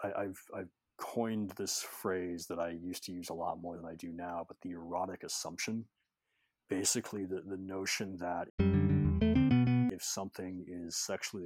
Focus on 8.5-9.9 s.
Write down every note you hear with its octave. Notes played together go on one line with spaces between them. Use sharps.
F#2 G3
D3
D3
E2
E2 A3
D3 C4
B2 B3
B3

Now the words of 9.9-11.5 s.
if something is sexually